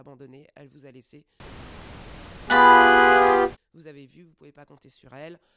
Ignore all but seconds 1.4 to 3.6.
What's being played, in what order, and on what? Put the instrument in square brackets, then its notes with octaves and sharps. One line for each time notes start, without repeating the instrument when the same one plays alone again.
[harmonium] B3 F4 G4 [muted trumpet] G#4 [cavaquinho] B4 A5 B5 [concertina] F#6